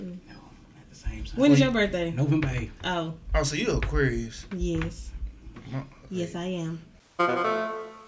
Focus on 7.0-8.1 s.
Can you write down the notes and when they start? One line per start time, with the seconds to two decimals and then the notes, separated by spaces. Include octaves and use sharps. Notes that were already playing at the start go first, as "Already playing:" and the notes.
7.19 F3
7.28 B2
7.36 F3
7.44 A3